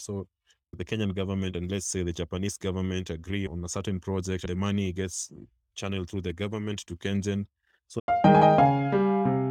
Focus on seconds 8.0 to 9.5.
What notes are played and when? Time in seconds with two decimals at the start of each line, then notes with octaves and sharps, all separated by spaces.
8.08 F5
8.24 D#3 G#3 D#5 G5
8.34 G#5
8.41 D#5 G5
8.58 C#3 F5 G#5
8.92 G3
9.25 C3